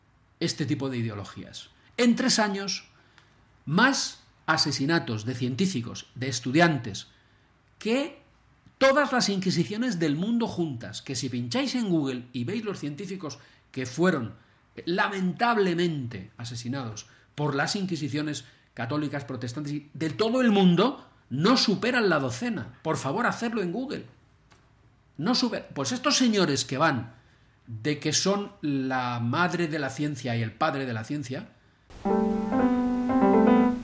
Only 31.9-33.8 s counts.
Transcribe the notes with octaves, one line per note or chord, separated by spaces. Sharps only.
G3
A3
C4
B3
C4
G3
A3
B3